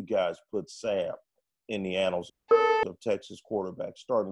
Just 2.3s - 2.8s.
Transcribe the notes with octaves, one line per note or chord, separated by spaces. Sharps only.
A4 A#4